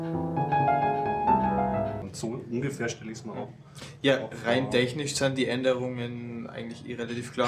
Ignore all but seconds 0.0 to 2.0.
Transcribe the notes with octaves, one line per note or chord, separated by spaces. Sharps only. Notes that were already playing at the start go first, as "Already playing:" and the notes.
Already playing: E3
F2
D3 G#5
G#5
D3
F5
G#3 G#5
D2 G#5
C2 A5
G#5
B3
F5
G#2 E5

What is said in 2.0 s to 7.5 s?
Und so ungefähr stelle ich es mir auch. Ja, rein technisch sind die Änderungen eigentlich eh relativ klar.